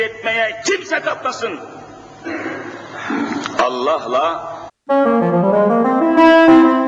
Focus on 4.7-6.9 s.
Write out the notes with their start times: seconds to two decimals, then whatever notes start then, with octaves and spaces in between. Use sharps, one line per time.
4.89 C#4
5.05 A#3
5.21 F3
5.32 F3
5.42 G3
5.52 G#3
5.69 A#3
5.84 C4
6.01 E4
6.16 E4
6.48 C4
6.64 C4